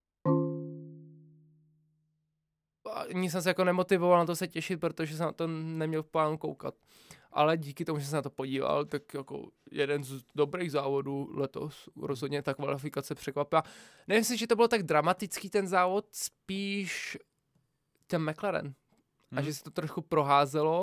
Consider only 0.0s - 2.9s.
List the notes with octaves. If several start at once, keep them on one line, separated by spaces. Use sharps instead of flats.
D#3 C#4 F4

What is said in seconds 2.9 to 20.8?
ani jsem se jako nemotivoval na to se těšit, protože jsem na to neměl v plánu koukat. Ale díky tomu, že jsem se na to podíval, tak jako jeden z dobrých závodů letos, rozhodně ta kvalifikace překvapila. Nevím si, že to bylo tak dramatický ten závod, spíš ten McLaren. Hmm. A Mhm. že se to trošku proházelo.